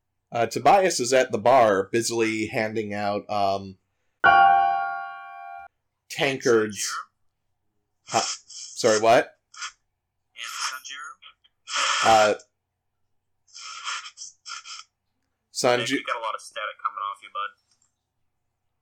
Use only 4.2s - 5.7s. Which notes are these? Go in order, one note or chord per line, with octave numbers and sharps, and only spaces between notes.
F5 G5 C#6 F6 F#6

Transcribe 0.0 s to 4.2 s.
Uh, Tobias is at the bar, busily handing out um,